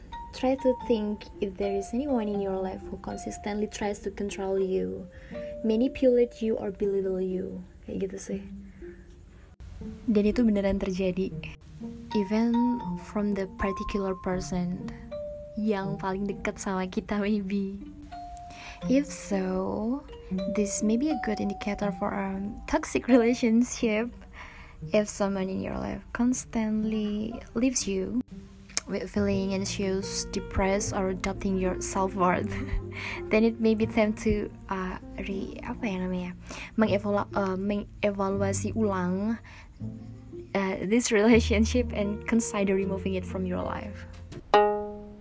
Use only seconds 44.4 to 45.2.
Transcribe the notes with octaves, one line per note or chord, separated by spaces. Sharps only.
G#3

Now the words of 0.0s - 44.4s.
try to think if there is anyone in your life who consistently tries to control you, manipulate you, or belittle you. Kayak gitu sih. Dan itu beneran terjadi. Even from the particular person yang paling dekat sama kita maybe If so, this may be a good indicator for a toxic relationship. If someone in your life constantly leaves you with feeling anxious, depressed, or doubting your self worth, then it may be time to uh, re apa ya namanya mengevalu uh, mengevaluasi ulang uh, this relationship and consider removing it from your life.